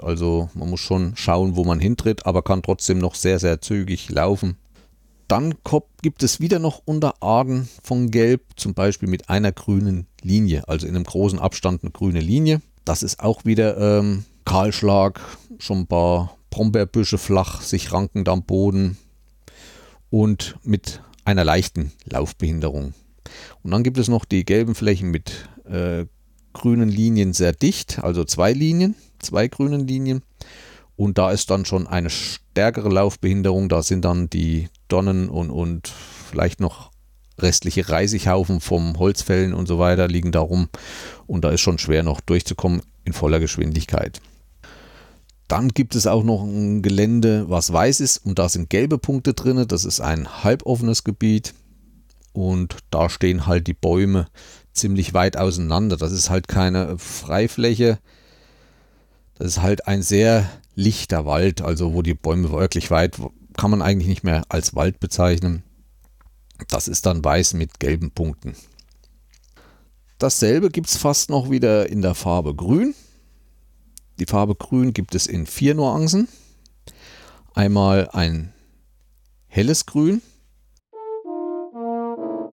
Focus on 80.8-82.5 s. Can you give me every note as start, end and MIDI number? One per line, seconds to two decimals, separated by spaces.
80.94 81.16 69
81.26 81.64 63
81.26 81.64 65
81.74 82.16 58
82.16 82.44 46
82.16 82.44 49
82.16 82.44 57
82.16 82.44 58
82.16 82.44 63
82.16 82.44 64